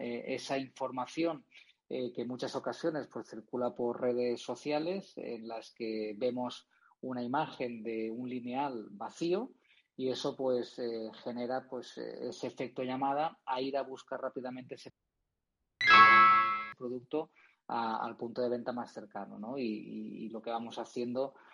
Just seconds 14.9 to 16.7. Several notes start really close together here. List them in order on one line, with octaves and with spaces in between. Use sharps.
B6 C7 G#6 E6 C#6